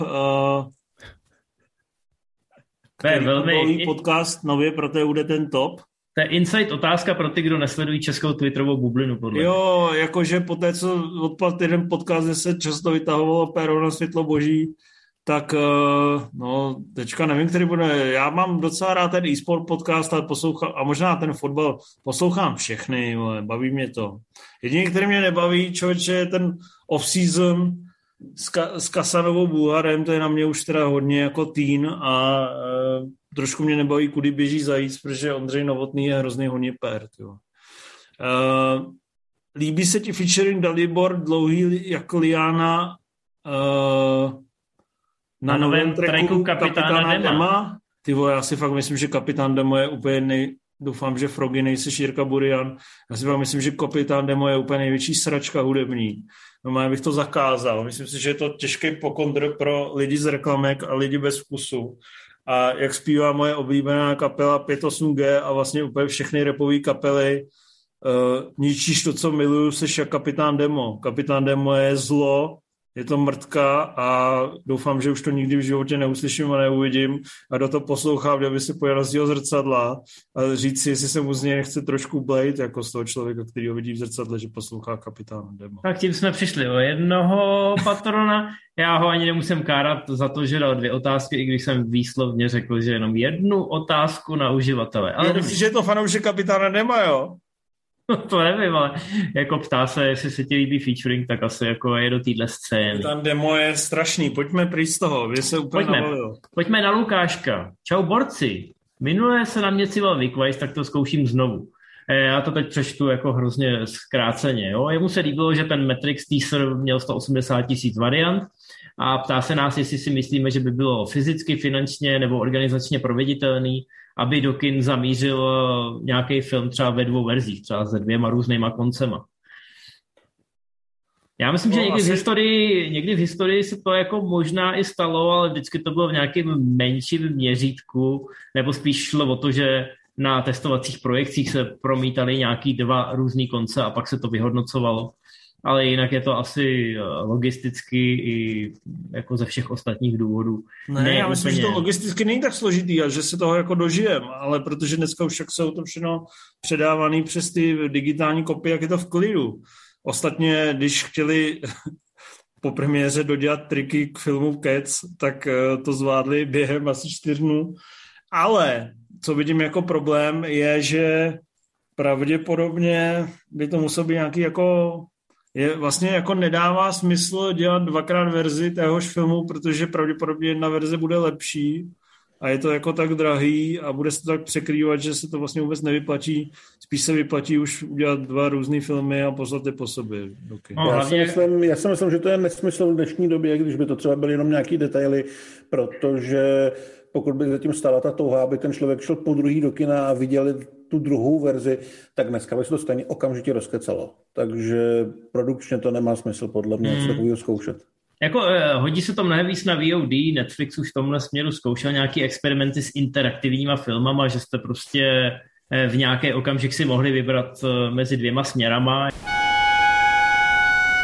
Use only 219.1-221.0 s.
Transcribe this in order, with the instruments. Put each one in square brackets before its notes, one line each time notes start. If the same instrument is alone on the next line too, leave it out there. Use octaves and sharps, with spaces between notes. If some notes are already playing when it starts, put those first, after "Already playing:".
[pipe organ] F#5 [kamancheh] G#5